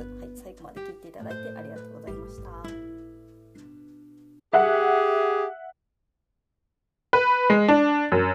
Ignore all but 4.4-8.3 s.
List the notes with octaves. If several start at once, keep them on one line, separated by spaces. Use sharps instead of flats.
G4 G#4 E5 F#5
B4
G#3
D4
F#2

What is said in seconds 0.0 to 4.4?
はい、最後まで聞いていただいてありがとうございまし